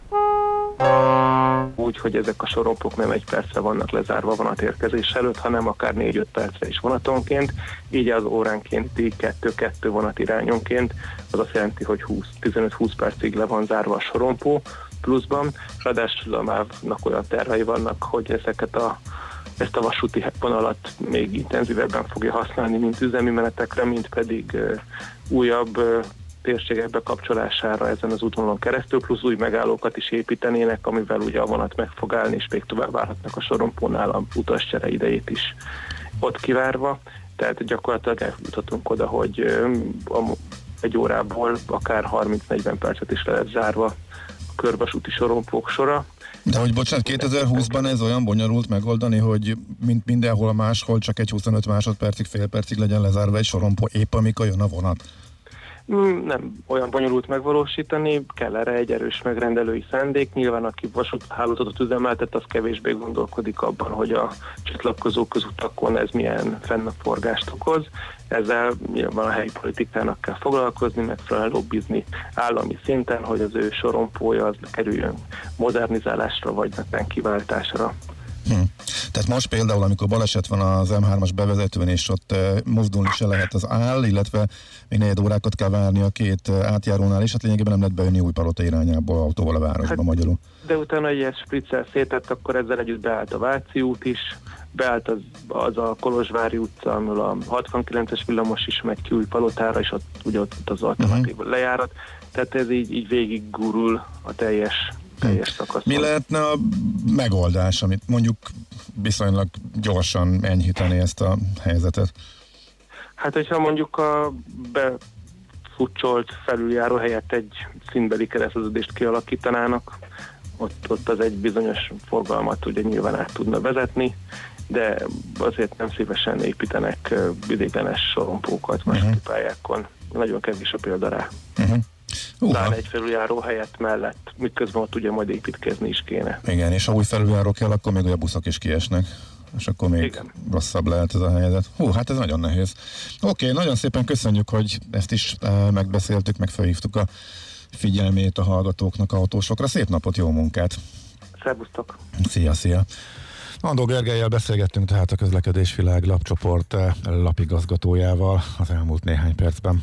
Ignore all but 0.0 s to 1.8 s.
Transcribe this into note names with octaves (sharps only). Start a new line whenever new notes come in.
G#4
C3 C4 C#5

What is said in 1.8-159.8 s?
úgy, hogy ezek a sorompok nem egy percre vannak lezárva vonatérkezés előtt, hanem akár 4-5 percre is vonatonként, így az óránkénti 2-2 vonat irányonként, az azt jelenti, hogy 15-20 percig le van zárva a sorompó pluszban, ráadásul a MÁV-nak olyan tervei vannak, hogy ezeket a ezt a vasúti vonalat még intenzívebben fogja használni, mint üzemi menetekre, mint pedig újabb térségek bekapcsolására ezen az útvonalon keresztül, plusz új megállókat is építenének, amivel ugye a vonat meg fog állni, és még tovább várhatnak a sorompónál a utascsere idejét is ott kivárva. Tehát gyakorlatilag eljuthatunk oda, hogy egy órából akár 30-40 percet is le lehet zárva a körvasúti sorompók sora, de hogy bocsánat, 2020-ban ez olyan bonyolult megoldani, hogy mint mindenhol máshol csak egy 25 másodpercig, fél percig legyen lezárva egy sorompó épp amikor jön a vonat? Mm, nem olyan bonyolult megvalósítani, kell erre egy erős megrendelői szándék. Nyilván aki vasúthálózatot üzemeltet, az kevésbé gondolkodik abban, hogy a csatlakozó közutakon ez milyen fennaforgást okoz. Ezzel nyilván a helyi politikának kell foglalkozni, megfelelően lobbizni állami szinten, hogy az ő sorompója az kerüljön modernizálásra vagy kiváltásra. Hm. Tehát most például, amikor baleset van az M3-as bevezetőn, és ott uh, mozdulni se lehet az áll, illetve még negyed órákat kell várni a két átjárónál, és hát lényegében nem lehet bejönni új palota irányából autóval a városba hát, magyarul. De utána egy ilyen spriccel szétett, akkor ezzel együtt beállt a Váci út is, beállt az, az a Kolozsvári utca, ahol a 69-es villamos is megy ki új palotára, és ott ugye ott az alternatív uh-huh. lejárat. Tehát ez így, így végig gurul a teljes teljes szakaszon. Mi lehetne a megoldás, amit mondjuk viszonylag gyorsan enyhíteni ezt a helyzetet? Hát, hogyha mondjuk a befutcsolt felüljáró helyett egy színbeli kereszteződést kialakítanának, ott, ott az egy bizonyos forgalmat ugye nyilván át tudna vezetni, de azért nem szívesen építenek idéglenes sorompókat más uh-huh. pályákon. Nagyon kevés a példa rá. Uh-huh. Uh-huh. egy felüljáró helyett mellett, miközben ott ugye majd építkezni is kéne. Igen, és ha új felüljáró kell, akkor még a buszok is kiesnek és akkor még Igen. rosszabb lehet ez a helyzet. Hú, hát ez nagyon nehéz. Oké, okay, nagyon szépen köszönjük, hogy ezt is e, megbeszéltük, meg felhívtuk a figyelmét a hallgatóknak, autósokra. Szép napot, jó munkát! Szervusztok! Szia, szia! Andó Gergelyel beszélgettünk tehát a Közlekedésvilág lapcsoport eh, lapigazgatójával az elmúlt néhány percben.